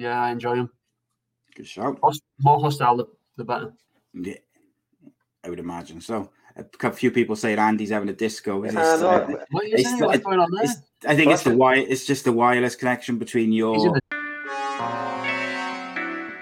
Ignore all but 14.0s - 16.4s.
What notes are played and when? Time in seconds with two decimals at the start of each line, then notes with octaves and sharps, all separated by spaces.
14.12 D4
14.45 C#4 G#4
14.79 A#2 F#3 C4
15.24 C#5 D5 E5
15.96 D4 E4 F#4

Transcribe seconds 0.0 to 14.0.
Yeah, I enjoy them. Good shout. Host- more hostile, the, the better. Yeah, I would imagine. So a cou- few people saying Andy's having a disco. Is Uh, this, no, uh, What are you it's- saying? What's going on there? it's- I think it's the wire. It's just the wireless connection between your